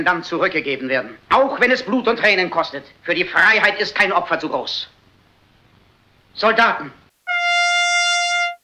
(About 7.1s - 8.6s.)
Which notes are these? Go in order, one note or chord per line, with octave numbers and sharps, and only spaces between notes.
F5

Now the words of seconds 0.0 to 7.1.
dann zurückgegeben werden. Auch wenn es Blut und Tränen kostet. Für die Freiheit ist kein Opfer zu groß. Soldaten,